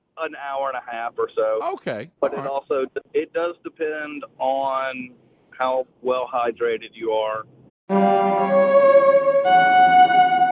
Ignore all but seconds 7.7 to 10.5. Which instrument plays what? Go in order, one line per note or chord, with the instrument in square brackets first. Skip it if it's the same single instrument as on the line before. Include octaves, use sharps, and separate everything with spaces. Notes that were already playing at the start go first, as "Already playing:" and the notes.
[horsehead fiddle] G3 F5
C#5
F#5